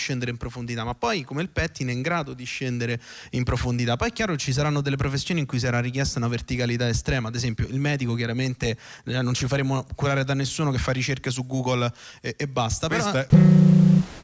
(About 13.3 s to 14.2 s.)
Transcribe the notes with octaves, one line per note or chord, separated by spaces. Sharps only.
D#3 F#3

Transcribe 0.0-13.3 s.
scendere in profondità, ma poi come il pettine è in grado di scendere in profondità. Poi è chiaro ci saranno delle professioni in cui sarà richiesta una verticalità estrema, ad esempio il medico chiaramente eh, non ci faremo curare da nessuno che fa ricerche su Google e, e basta. Questa, Però...